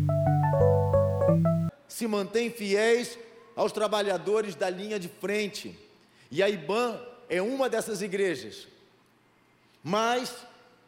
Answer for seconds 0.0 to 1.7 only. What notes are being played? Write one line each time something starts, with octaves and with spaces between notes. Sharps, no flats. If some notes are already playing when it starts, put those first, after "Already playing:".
Already playing: G2 D3
E5
D3 F#5
A5
C#5
G2 B4
G2 C#5
C#5
E3 D5
E5